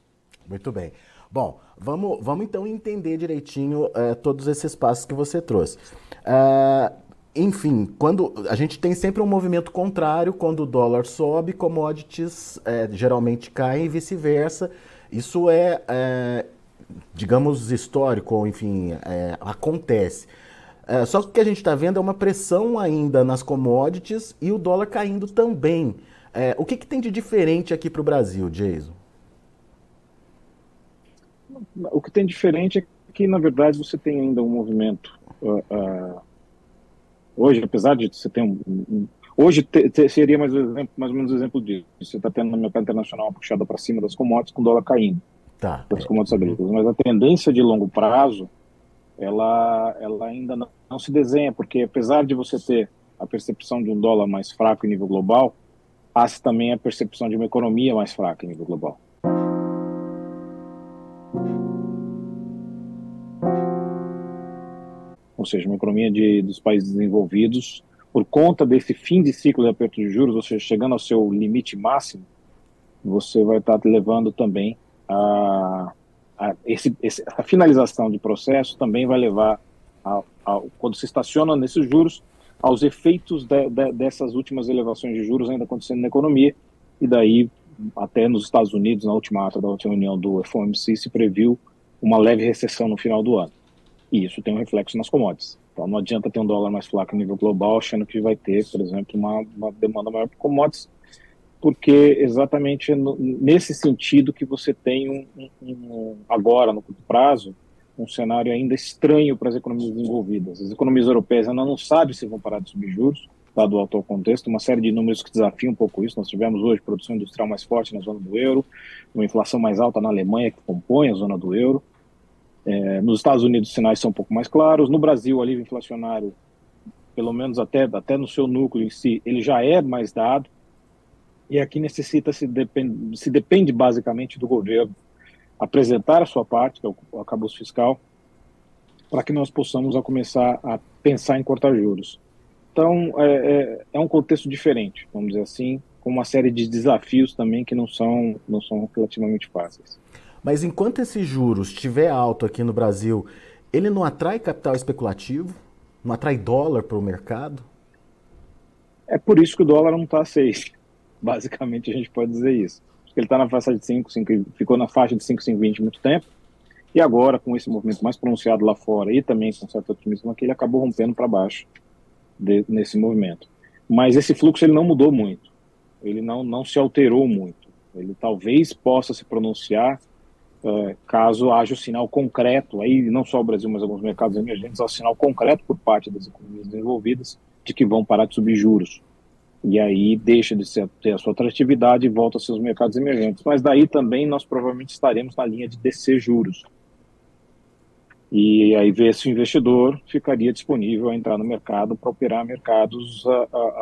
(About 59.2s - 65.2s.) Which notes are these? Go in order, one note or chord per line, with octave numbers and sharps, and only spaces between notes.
F3 C4 D#4
C3 F#3 A#3 F4
F3 C4 F#4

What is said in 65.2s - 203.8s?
ou seja, uma economia de, dos países desenvolvidos, por conta desse fim de ciclo de aperto de juros, ou seja, chegando ao seu limite máximo, você vai estar levando também a, a, esse, esse, a finalização de processo também vai levar, a, a, quando se estaciona nesses juros, aos efeitos de, de, dessas últimas elevações de juros ainda acontecendo na economia, e daí, até nos Estados Unidos, na última ata da última reunião do FOMC, se previu uma leve recessão no final do ano. E isso tem um reflexo nas commodities. Então não adianta ter um dólar mais fraco a nível global, achando que vai ter, por exemplo, uma, uma demanda maior por commodities, porque exatamente no, nesse sentido que você tem um, um, um, agora, no curto prazo, um cenário ainda estranho para as economias desenvolvidas. As economias europeias ainda não sabem se vão parar de subir juros, dado o atual contexto, uma série de números que desafiam um pouco isso. Nós tivemos hoje produção industrial mais forte na zona do euro, uma inflação mais alta na Alemanha, que compõe a zona do euro. É, nos Estados Unidos, os sinais são um pouco mais claros. No Brasil, o alívio inflacionário, pelo menos até, até no seu núcleo em si, ele já é mais dado. E aqui necessita se depende, se depende basicamente do governo apresentar a sua parte, que é o acabouço fiscal, para que nós possamos a começar a pensar em cortar juros. Então, é, é, é, um contexto diferente, vamos dizer assim, com uma série de desafios também que não são, não são relativamente fáceis. Mas enquanto esses juros estiver alto aqui no Brasil, ele não atrai capital especulativo? Não atrai dólar para o mercado? É por isso que o dólar não está a 6. Basicamente, a gente pode dizer isso. Ele está na faixa de 5, 5, ficou na faixa de 5,520 muito tempo. E agora, com esse movimento mais pronunciado lá fora e também com certo otimismo aqui, ele acabou rompendo para baixo de, nesse movimento. Mas esse fluxo ele não mudou muito, ele não, não se alterou muito. Ele talvez possa se pronunciar uh, caso haja o sinal concreto, aí não só o Brasil, mas alguns mercados emergentes, há o sinal concreto por parte das economias desenvolvidas de que vão parar de subir juros. E aí deixa de ser, ter a sua atratividade e volta aos seus mercados emergentes. Mas daí também nós provavelmente estaremos na linha de descer juros e aí ver se o investidor ficaria disponível a entrar no mercado para operar mercados